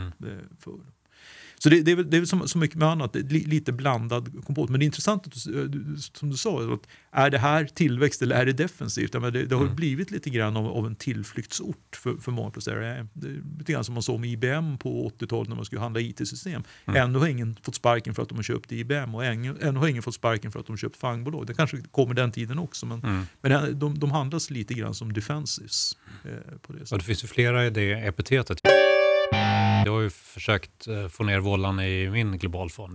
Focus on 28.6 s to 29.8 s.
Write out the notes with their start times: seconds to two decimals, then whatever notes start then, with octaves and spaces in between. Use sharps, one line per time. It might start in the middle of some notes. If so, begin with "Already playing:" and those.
28.65 G4 C#5 D5
29.33 G#2 G5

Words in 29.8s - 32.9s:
Jag har ju försökt eh, få ner vållan i min globalfond.